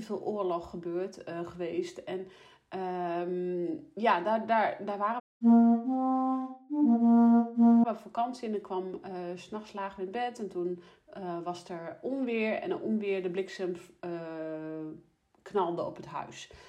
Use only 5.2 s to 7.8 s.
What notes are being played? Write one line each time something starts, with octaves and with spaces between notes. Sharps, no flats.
A#3
C4
D4
A#3
A#3
A#3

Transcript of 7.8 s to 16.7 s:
we op vakantie. En dan kwam uh, s'nachts lagen in bed. En toen was er onweer. En een onweer, de bliksem knalde op het huis.